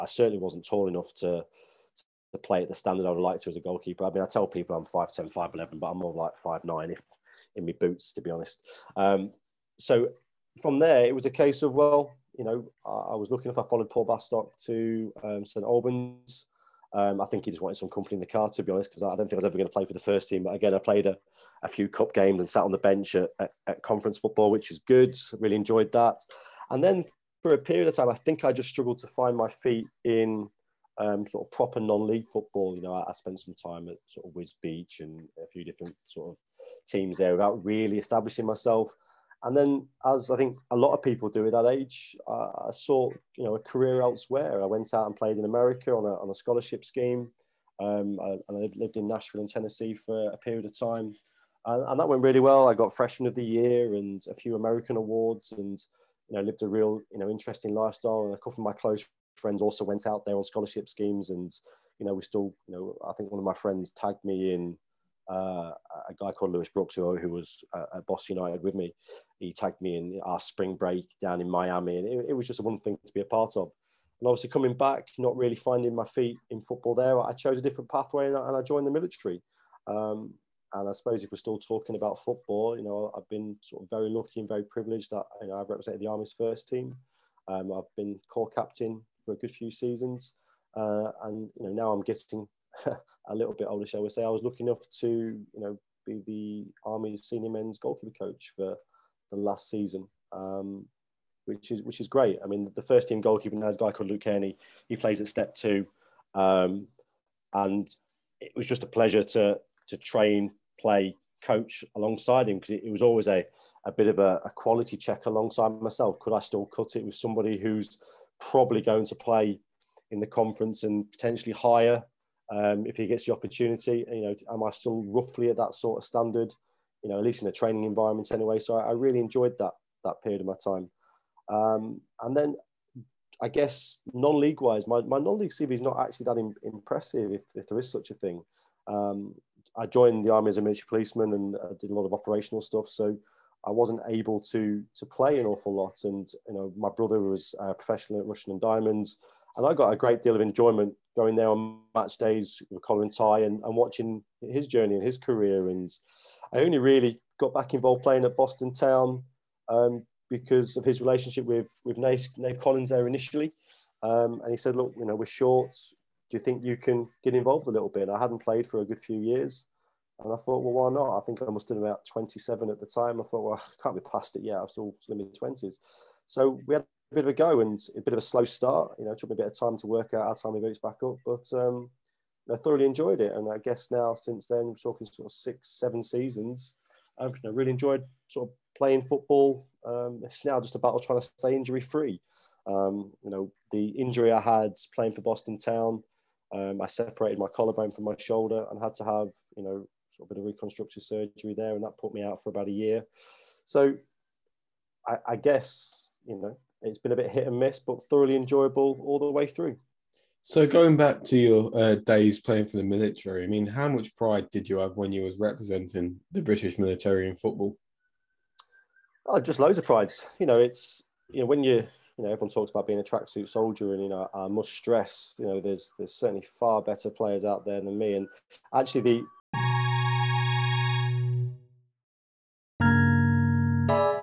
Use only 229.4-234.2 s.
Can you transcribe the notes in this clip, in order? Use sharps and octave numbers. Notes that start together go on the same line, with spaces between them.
B2 G#5 A#5 C#6
G2 C#3 A#3 A#5 F6 G#6
G#4 D5 E5 G#5 B5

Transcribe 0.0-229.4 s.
I certainly wasn't tall enough to to play at the standard I would like to as a goalkeeper. I mean, I tell people I'm 5'10", 5'11", but I'm more like 5'9", if in my boots, to be honest. Um, so from there, it was a case of, well, you know, I, I was looking if I followed Paul Bastock to um, St Albans. Um, I think he just wanted some company in the car, to be honest, because I don't think I was ever going to play for the first team. But again, I played a, a few cup games and sat on the bench at, at, at, conference football, which is good. Really enjoyed that. And then for a period of time, I think I just struggled to find my feet in um, sort of proper non-league football. You know, I, I, spent some time at sort of Wisbech and a few different sort of teams there without really establishing myself. And then, as I think a lot of people do at that age, I saw you know a career elsewhere. I went out and played in America on a, on a scholarship scheme, um, I, and I lived in Nashville in Tennessee for a period of time, and, and, that went really well. I got Freshman of the Year and a few American awards, and you know lived a real you know interesting lifestyle. And a couple of my close friends also went out there on scholarship schemes, and you know we still you know I think one of my friends tagged me in uh, a guy called Lewis Brooks, who, who was uh, at Boston United with me, he tagged me in our spring break down in Miami, and it, it, was just one thing to be a part of. And obviously, coming back, not really finding my feet in football there, I chose a different pathway and I, and I joined the military. Um, and I suppose if we're still talking about football, you know, I've been sort of very lucky and very privileged that you know I've represented the Army's first team. Um, I've been corps captain for a good few seasons, uh, and you know now I'm getting a little bit older, shall we say, I was lucky enough to, you know, be the Army's senior men's goalkeeper coach for the last season, um, which is which is great. I mean, the first team goalkeeper now is a guy called Luke Kearney. He plays at step two, um, and it was just a pleasure to to train, play, coach alongside him because it, it, was always a a bit of a, a quality check alongside myself. Could I still cut it with somebody who's probably going to play in the conference and potentially higher um, if he gets the opportunity. You know, am I still roughly at that sort of standard? You know, at least in a training environment anyway. So I, I really enjoyed that that period of my time. Um, and then I guess non-league wise, my, my non-league CV is not actually that in, impressive if, if there is such a thing. Um, I joined the army as a military policeman and uh, did a lot of operational stuff. So I wasn't able to to play an awful lot. And you know, my brother was a professional at Rushden and Diamonds, and I got a great deal of enjoyment going there on match days with Colin Tye and, and watching his journey and his career. And I only really got back involved playing at Boston Town um, because of his relationship with with Nave, Nave Collins there initially. Um, and he said, "Look, you know, we're short. Do you think you can get involved a little bit?" I hadn't played for a good few years, and I thought, "Well, why not?" I think I must have been about 27 at the time. I thought, "Well, I can't be past it yet. I was still in my 20s." So we had bit of a go and a bit of a slow start. You know, it took me a bit of time to work out how time boots back up, but um, I thoroughly enjoyed it. And I guess now, since then, we're talking sort of six, seven seasons. I've you know, really enjoyed sort of playing football. Um, it's now just a battle trying to stay injury free. Um, you know, the injury I had playing for Boston Town, um, I separated my collarbone from my shoulder and had to have, you know, sort of a bit of reconstructive surgery there, and that put me out for about a year. So, I, I guess you know it's been a bit hit and miss, but thoroughly enjoyable all the way through. So going back to your uh, days playing for the military, I mean, how much pride did you have when you was representing the British military in football? Oh, just loads of pride. You know, it's you know when you you know everyone talks about being a tracksuit soldier, and you know I must stress, you know, there's there's certainly far better players out there than me, and actually the